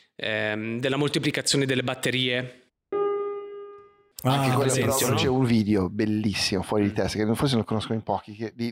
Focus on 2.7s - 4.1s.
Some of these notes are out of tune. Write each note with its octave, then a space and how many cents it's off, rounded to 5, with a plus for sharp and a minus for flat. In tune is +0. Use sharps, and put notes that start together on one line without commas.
G#4 -40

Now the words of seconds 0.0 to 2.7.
ehm, della moltiplicazione delle batterie.